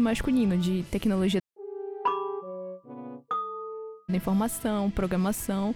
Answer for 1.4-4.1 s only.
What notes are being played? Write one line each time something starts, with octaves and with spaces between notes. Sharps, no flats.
G4 G#4
B5 D6
F#3 C#5
A#2 C#3 B3
A4 D#6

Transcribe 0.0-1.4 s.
masculino de tecnologia